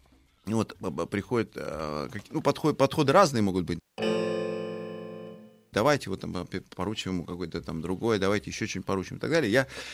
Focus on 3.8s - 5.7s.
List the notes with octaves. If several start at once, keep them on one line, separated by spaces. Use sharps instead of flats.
A1 F3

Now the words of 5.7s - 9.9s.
Давайте вот там поручим ему какое-то там другое, давайте еще что-нибудь поручим и так далее. Я